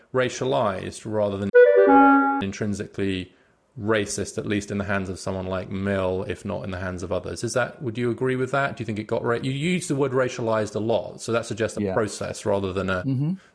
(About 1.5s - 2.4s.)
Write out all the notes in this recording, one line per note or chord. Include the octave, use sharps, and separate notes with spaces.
B4
D5
G4
C#4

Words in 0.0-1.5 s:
racialized rather than